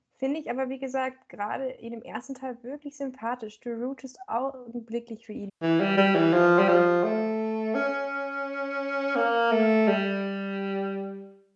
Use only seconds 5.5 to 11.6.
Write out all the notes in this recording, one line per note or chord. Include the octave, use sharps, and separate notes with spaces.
E3
G3
G3
E3
F3
G3
F3
A3
C#4
A#3
A3
G3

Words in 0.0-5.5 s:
finde ich aber, wie gesagt, gerade in dem ersten Teil wirklich sympathisch. Du rootest augenblicklich für ihn.